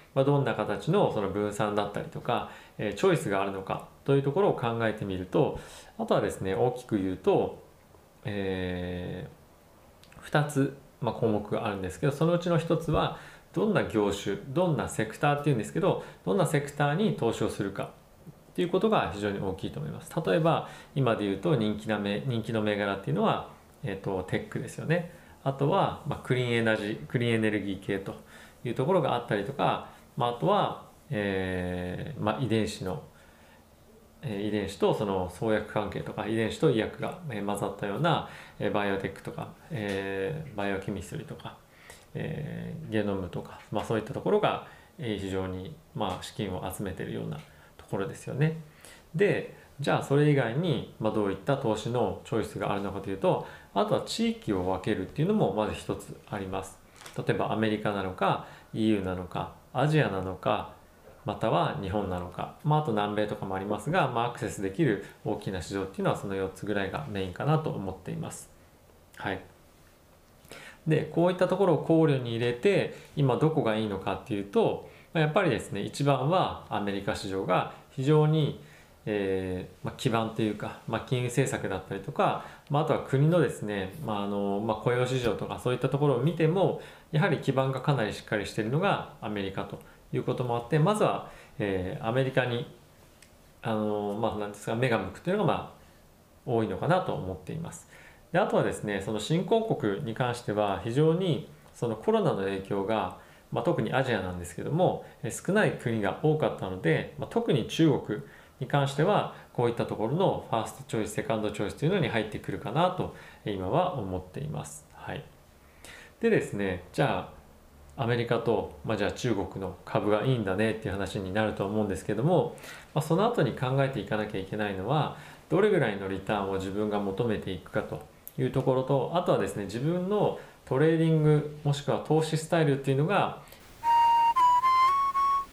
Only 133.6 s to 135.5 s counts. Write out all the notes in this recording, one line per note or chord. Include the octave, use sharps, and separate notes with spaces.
A#5
C6
B5
C6
C#6
C#6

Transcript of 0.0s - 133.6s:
まどんな形のその分散だったりとか、えー、チョイスがあるのかというところを考えてみるとあとはですね大きく言うと、えー 2つ、まあ、項目があるんですけどそのうちの1つは どんな業種どんなセクターっていうんですけどどんなセクターに投資をするかっていうことが非常に大きいと思います。例えば今で言うと人気なめ人気の銘柄っていうのは、えーと、テックですよね。あとは、まあ、クリーンエナジークリーンエネルギー系というところがあったりとか、まあ、あとは、えーまあ、遺伝子の遺伝子とその創薬関係とか遺伝子と医薬が、混ざったような、バイオテックとか、えバイオケミストリーとか、えゲノムとか、まあ、そういったところが、非常に、まあ、資金を集めているようなところですよね。でじゃあそれ以外に、ま、どういった投資のチョイスがあるのかというとあとは地域を分けるっていうのもまず一つあります。例えばアメリカなのか EU なのかアジアなのか または日本なのか、まあ、あと南米とかもありますが、まあ、アクセスできる大きな市場っていうのはその4つぐらいがメインかなと思っています。はい。で、こういったところを考慮に入れて、今どこがいいのかっていうと、やっぱりですね、一番はアメリカ市場が非常に、えーまあ、基盤というか、まあ、金融政策だったりとか、まあ、あとは国のですね、まああのまあ、雇用市場とかそういったところを見てもやはり基盤がかなりしっかりしているのがアメリカということもあってまずは、えー、アメリカにあのまあ何ですか目が向くというのがまあ多いのかなと思っています。であとはですねその新興国に関しては非常にそのコロナの影響が、まあ、特にアジアなんですけども少ない国が多かったので、まあ、特に中国に関してはこういったところのファーストチョイスセカンドチョイスというのに入ってくるかなと今は思っています。はい、でですねじゃあアメリカと、まあ、じゃあ中国の株がいいんだねっていう話になると思うんですけども、まあ、その後に考えていかなきゃいけないのはどれぐらいのリターンを自分が求めていくかというところとあとはですね自分のトレーディングもしくは投資スタイルっていうのが